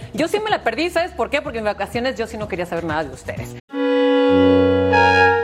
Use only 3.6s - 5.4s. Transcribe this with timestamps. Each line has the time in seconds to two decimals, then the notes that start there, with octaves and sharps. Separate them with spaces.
3.73 C#4 B4
4.31 F#2
4.92 A#4 G#5